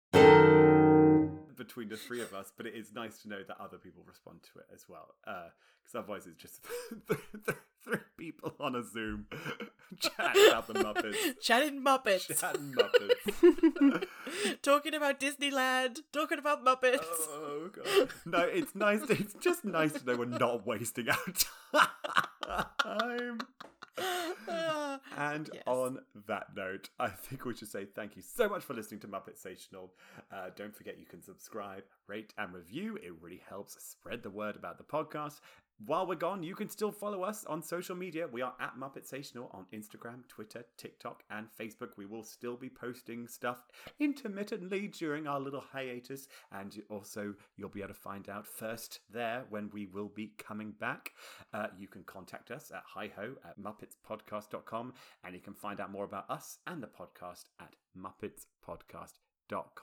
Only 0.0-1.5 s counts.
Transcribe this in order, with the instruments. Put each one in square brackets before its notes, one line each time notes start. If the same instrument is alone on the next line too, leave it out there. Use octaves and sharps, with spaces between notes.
[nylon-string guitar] F#2 D#3 A4 A#4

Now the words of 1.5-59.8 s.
between the three of us, but it is nice to know that other people respond to it as well. Because uh, otherwise, it's just three people on a Zoom chatting about the Muppets, chatting Muppets, chatting Muppets, talking about Disneyland, talking about Muppets. Oh god! No, it's nice. It's just nice to know we're not wasting our time. and yes. on that note, I think we should say thank you so much for listening to Muppet Sational. Uh, don't forget you can subscribe, rate, and review. It really helps spread the word about the podcast. While we're gone, you can still follow us on social media. We are at Muppet Sational on Instagram, Twitter, TikTok, and Facebook. We will still be posting stuff intermittently during our little hiatus, and also you'll be able to find out first there when we will be coming back. Uh, you can contact us at hiho at muppetspodcast.com, and you can find out more about us and the podcast at muppetspodcast.com.